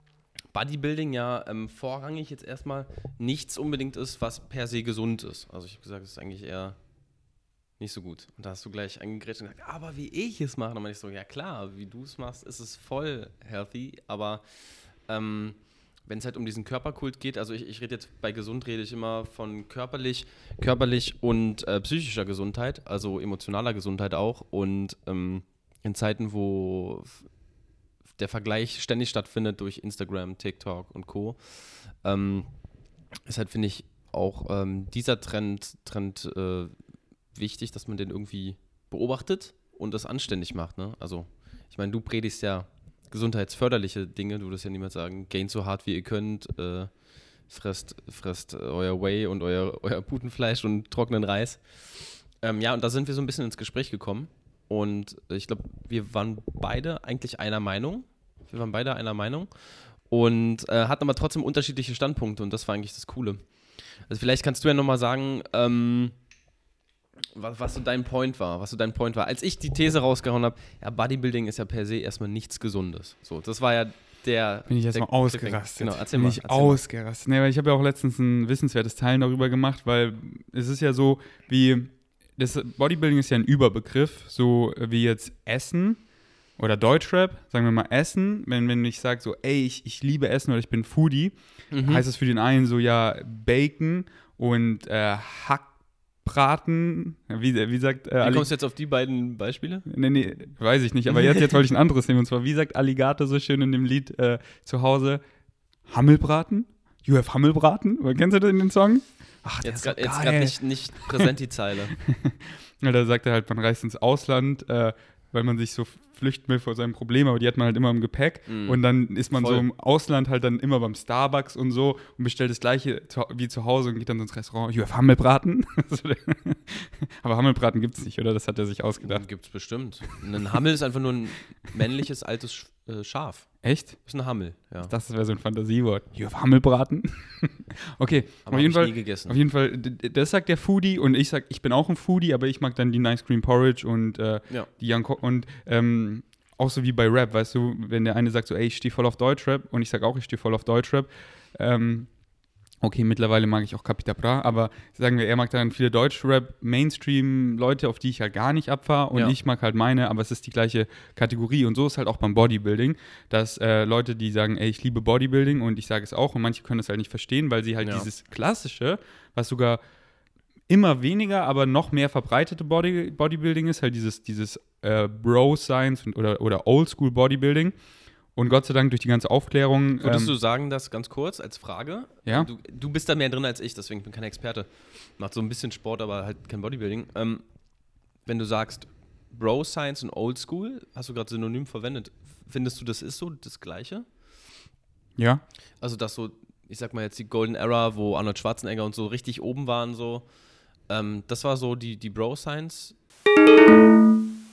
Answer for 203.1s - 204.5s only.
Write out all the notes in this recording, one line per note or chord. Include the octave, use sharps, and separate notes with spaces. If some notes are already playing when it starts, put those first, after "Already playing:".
G#4
D#4
A4
E4
A3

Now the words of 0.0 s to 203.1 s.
Bodybuilding ja ähm, vorrangig jetzt erstmal nichts unbedingt ist, was per se gesund ist. Also ich habe gesagt, es ist eigentlich eher nicht so gut. Und da hast du gleich angegrätscht und gesagt, aber wie ich es mache, dann meine ich so, ja klar, wie du es machst, ist es voll healthy, aber ähm, wenn es halt um diesen Körperkult geht, also ich, ich rede jetzt bei gesund, rede ich immer von körperlich, körperlich und äh, psychischer Gesundheit, also emotionaler Gesundheit auch. Und ähm, in Zeiten, wo der Vergleich ständig stattfindet durch Instagram, TikTok und Co., ähm, ist halt, finde ich, auch ähm, dieser Trend, Trend äh, wichtig, dass man den irgendwie beobachtet und das anständig macht. Ne? Also, ich meine, du predigst ja gesundheitsförderliche Dinge, du würdest ja niemals sagen, gain so hart wie ihr könnt, äh, fresst, fresst euer Whey und euer, euer Putenfleisch und trockenen Reis. Ähm, ja, und da sind wir so ein bisschen ins Gespräch gekommen. Und ich glaube, wir waren beide eigentlich einer Meinung. Wir waren beide einer Meinung. Und äh, hatten aber trotzdem unterschiedliche Standpunkte. Und das war eigentlich das Coole. Also vielleicht kannst du ja nochmal sagen, ähm, was, was so dein Point war, was so dein Point war. Als ich die These rausgehauen habe, ja, Bodybuilding ist ja per se erstmal nichts Gesundes. So, das war ja der. Bin ich erstmal ausgerastet. Genau, erzähl Bin mal. ich erzähl mal. ausgerastet. Nee, weil ich habe ja auch letztens ein wissenswertes Teilen darüber gemacht, weil es ist ja so, wie. Das Bodybuilding ist ja ein Überbegriff, so wie jetzt Essen oder Deutschrap, sagen wir mal Essen. Wenn, wenn ich sage so, ey, ich, ich liebe Essen oder ich bin Foodie, Mhm. heißt es für den einen so, ja, Bacon und äh, Hackbraten. Wie, wie sagt äh, Wie kommst du jetzt auf die beiden Beispiele? Nee, nee, weiß ich nicht. Aber jetzt, jetzt wollte ich ein anderes nehmen. Und zwar, wie sagt Alligator so schön in dem Lied äh, zu Hause? Hammelbraten? You have Hammelbraten? Kennst du den, den Song? Ach, Jetzt ist so gerade grad nicht, nicht präsent die Zeile. Ja, da sagt er halt, man reist ins Ausland, äh, weil man sich so flüchten will vor seinem Problem, aber die hat man halt immer im Gepäck. Mm. Und dann ist man so Voll. im Ausland halt dann immer beim Starbucks und so und bestellt das gleiche zu, wie zu Hause und geht dann so ins Restaurant. You have Hammelbraten? aber Hammelbraten gibt es nicht, oder? Das hat er sich ausgedacht. Gibt es bestimmt. Ein Hammel ist einfach nur ein männliches, altes Sch- äh, Schaf. Echt? ist ein Hammel, ja. Das wäre so ein Fantasiewort. You have Hammelbraten? okay, Aber auf jeden, Fall, nie gegessen. auf jeden Fall, das sagt der Foodie und ich sag, ich bin auch ein Foodie, aber ich mag dann die Nice Cream Porridge und äh, Ja. die Young Co und ähm, auch so wie bei Rap, weißt du, wenn der eine sagt so, ey, ich stehe voll auf Deutschrap und ich sag auch, ich stehe voll auf Deutschrap. Ähm, okay, mittlerweile mag ich auch Capita Bra, aber sagen wir, er mag dann viele Deutschrap, Mainstream-Leute, auf die ich halt gar nicht abfahre und Ja. ich mag halt meine, aber es ist die gleiche Kategorie und so ist halt auch beim Bodybuilding, dass äh, Leute, die sagen, ey, ich liebe Bodybuilding und ich sage es auch und manche können es halt nicht verstehen, weil sie halt Ja. dieses Klassische, was sogar immer weniger, aber noch mehr verbreitete Body, Bodybuilding ist, halt dieses, dieses äh, Bro-Science oder, oder Oldschool-Bodybuilding. Und Gott sei Dank durch die ganze Aufklärung. Würdest ähm, du sagen, das ganz kurz als Frage? Ja. Du, du bist da mehr drin als ich, deswegen bin ich kein Experte. Macht so ein bisschen Sport, aber halt kein Bodybuilding. Ähm, wenn du sagst Bro Science und Old School, hast du gerade synonym verwendet. Findest du, das ist so das Gleiche? ja. Also, dass so, ich sag mal jetzt die Golden Era, wo Arnold Schwarzenegger und so richtig oben waren, so. Ähm, das war so die, die Bro Science.